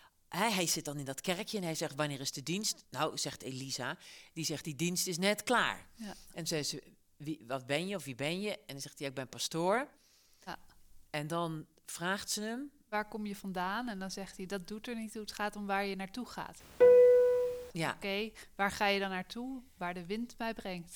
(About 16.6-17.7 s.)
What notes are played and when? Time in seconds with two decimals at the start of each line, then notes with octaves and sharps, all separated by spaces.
16.80 B4